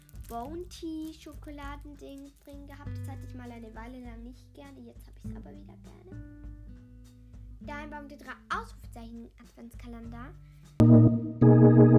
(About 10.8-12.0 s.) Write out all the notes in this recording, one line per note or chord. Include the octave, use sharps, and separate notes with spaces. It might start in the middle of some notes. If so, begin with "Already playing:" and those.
Already playing: A#2 A#3 D#4
B2 A#3 D#4 G#4